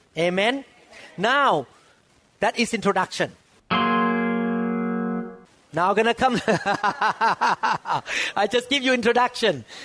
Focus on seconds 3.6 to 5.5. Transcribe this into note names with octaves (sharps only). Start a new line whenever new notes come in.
F#3 A#3 G#4 C6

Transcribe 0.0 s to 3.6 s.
Amen. Now, that is introduction.